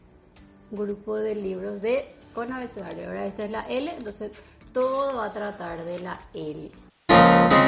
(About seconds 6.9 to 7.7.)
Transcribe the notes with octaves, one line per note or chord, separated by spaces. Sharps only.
C#2 C#3 F3 A#3 F4
C#3 G#3 C4